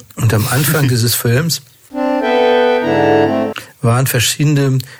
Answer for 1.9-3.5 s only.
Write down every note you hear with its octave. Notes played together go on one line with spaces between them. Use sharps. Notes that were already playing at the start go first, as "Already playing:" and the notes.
C4 D4
B3 A4 B4 E5 G5
G#2 D3 D4 E4 A#5
A3 C4